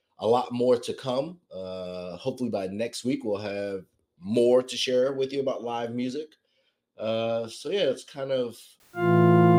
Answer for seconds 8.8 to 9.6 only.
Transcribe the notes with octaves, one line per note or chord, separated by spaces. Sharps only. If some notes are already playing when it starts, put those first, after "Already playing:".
A2 E3 F4 F5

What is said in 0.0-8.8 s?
a lot more to come. Uh, hopefully, by next week, we'll have more to share with you about live music. Uh, so, yeah, it's kind of